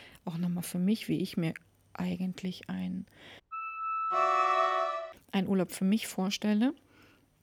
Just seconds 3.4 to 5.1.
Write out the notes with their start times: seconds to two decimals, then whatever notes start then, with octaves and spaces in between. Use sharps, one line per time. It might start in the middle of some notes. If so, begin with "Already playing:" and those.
3.53 E6
4.12 F4 F#4 D5 E5 D6